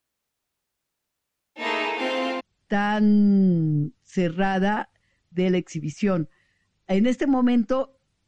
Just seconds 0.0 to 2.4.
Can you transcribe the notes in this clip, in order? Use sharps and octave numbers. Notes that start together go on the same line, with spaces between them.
A3 A#3 D#4 E4 G#4 A4
C4 F4 F5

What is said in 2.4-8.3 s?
tan cerrada de la exhibición. En este momento,